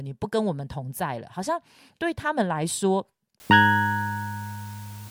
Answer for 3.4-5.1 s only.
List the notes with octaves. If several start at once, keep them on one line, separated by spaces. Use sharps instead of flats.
G#2 A#5 F#6 G#6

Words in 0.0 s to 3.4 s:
你不跟我们同在了？好像对他们来说。